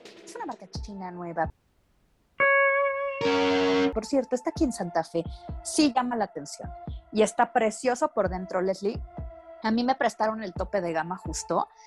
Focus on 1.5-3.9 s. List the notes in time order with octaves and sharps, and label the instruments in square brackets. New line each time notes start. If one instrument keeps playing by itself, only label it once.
[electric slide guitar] C#5
[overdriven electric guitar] C#4 A#4